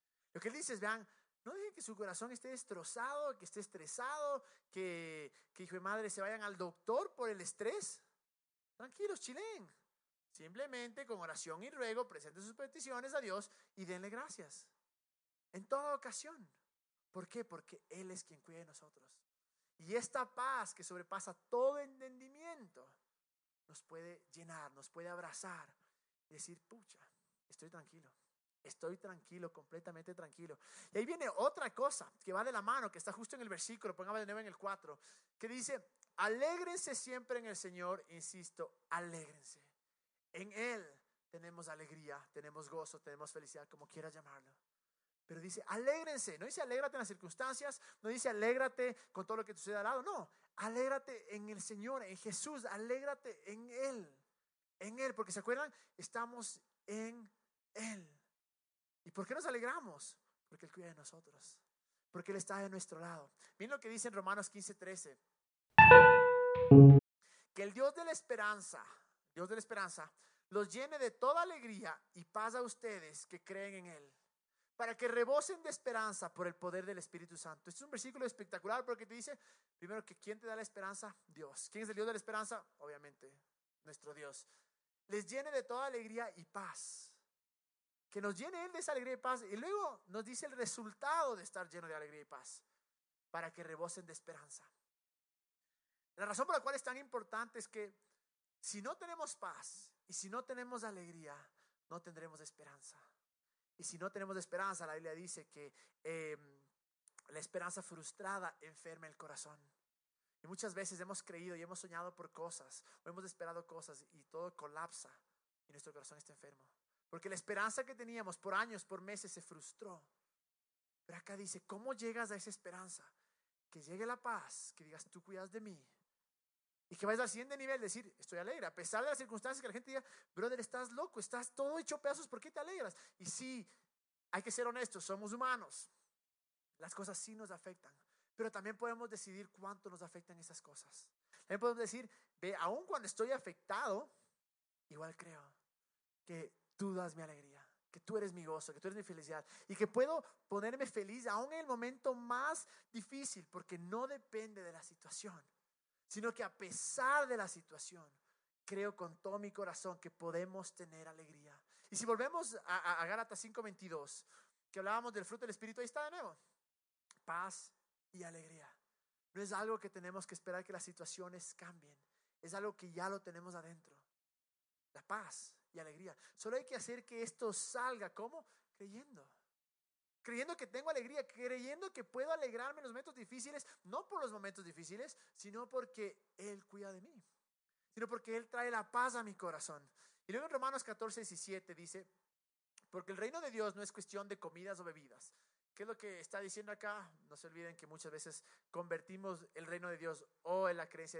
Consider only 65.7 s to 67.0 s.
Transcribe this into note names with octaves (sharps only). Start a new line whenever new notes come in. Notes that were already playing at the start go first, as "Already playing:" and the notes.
A5
B4
C#3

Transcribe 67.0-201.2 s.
que el Dios de la esperanza, Dios de la esperanza, los llene de toda alegría y paz a ustedes que creen en Él, para que rebosen de esperanza por el poder del Espíritu Santo. Este es un versículo espectacular porque te dice, primero, que ¿quién te da la esperanza? Dios. ¿Quién es el Dios de la esperanza? Obviamente, nuestro Dios. Les llene de toda alegría y paz. Que nos llene Él de esa alegría y paz. Y luego nos dice el resultado de estar lleno de alegría y paz, para que rebosen de esperanza. La razón por la cual es tan importante es que si no tenemos paz y si no tenemos alegría, no tendremos esperanza. Y si no tenemos esperanza, la Biblia dice que em, la esperanza frustrada enferma el corazón. Y muchas veces hemos creído y hemos soñado por cosas o hemos esperado cosas y todo colapsa y nuestro corazón está enfermo. Porque la esperanza que teníamos por años, por meses, se frustró. Pero acá dice, ¿cómo llegas a esa esperanza? Que llegue la paz, que digas, tú cuidas de mí, y que vayas al siguiente nivel, decir, estoy alegre, a pesar de las circunstancias que la gente diga, brother, estás loco, estás todo hecho pedazos, ¿por qué te alegras? Y sí, hay que ser honestos, somos humanos. Las cosas sí nos afectan, pero también podemos decidir cuánto nos afectan esas cosas. También podemos decir, ve, aun cuando estoy afectado, igual creo que tú das mi alegría, que tú eres mi gozo, que tú eres mi felicidad y que puedo ponerme feliz aún en el momento más difícil porque no depende de la situación sino que a pesar de la situación, creo con todo mi corazón que podemos tener alegría. Y si volvemos a, a Gálatas 5:22, que hablábamos del fruto del Espíritu, ahí está de nuevo, paz y alegría. No es algo que tenemos que esperar que las situaciones cambien, es algo que ya lo tenemos adentro. La paz y alegría. Solo hay que hacer que esto salga, ¿cómo? Creyendo creyendo que tengo alegría, creyendo que puedo alegrarme en los momentos difíciles, no por los momentos difíciles, sino porque Él cuida de mí, sino porque Él trae la paz a mi corazón. Y luego en Romanos 14, 17 dice, porque el reino de Dios no es cuestión de comidas o bebidas. ¿Qué es lo que está diciendo acá? No se olviden que muchas veces convertimos el reino de Dios o en la creencia